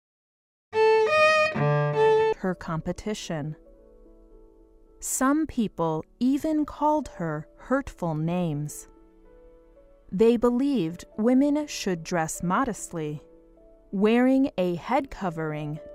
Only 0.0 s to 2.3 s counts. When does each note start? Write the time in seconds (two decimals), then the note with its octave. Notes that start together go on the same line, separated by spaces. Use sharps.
0.74 A4
1.10 D#5
1.56 D3
1.97 A4